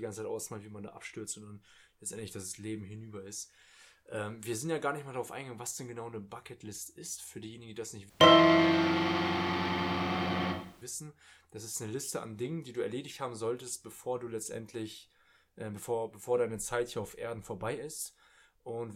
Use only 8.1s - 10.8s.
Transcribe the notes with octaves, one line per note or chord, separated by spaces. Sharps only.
F#2 E3 F3 D#5 E5 C6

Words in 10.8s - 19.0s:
wissen. Das ist eine Liste an Dingen, die du erledigt haben solltest, bevor du letztendlich, äh, bevor, bevor deine Zeit hier auf Erden vorbei ist. Und